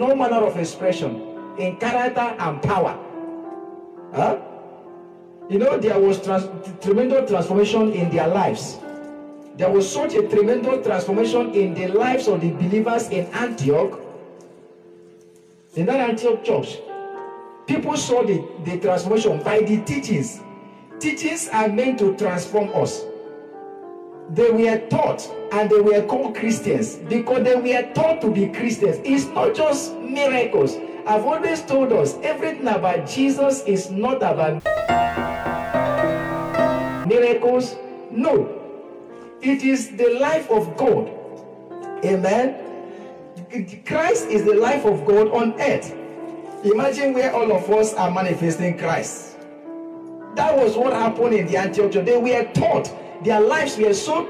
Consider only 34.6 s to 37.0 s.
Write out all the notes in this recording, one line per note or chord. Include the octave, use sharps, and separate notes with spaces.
D#5
E5
E2 F5
E2
E2
C3 D#5
D5
E3 D#5
E3
E5
C3 D#5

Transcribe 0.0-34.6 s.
all manner of expression, in character and power. Huh? You know, there was trans- tremendous transformation in their lives. There was such a tremendous transformation in the lives of the believers in Antioch. In that Antioch church, people saw the, the transformation by the teachings. Teachings are meant to transform us. They were taught and they were called Christians because they were taught to be Christians. It's not just miracles. I've always told us everything about Jesus is not about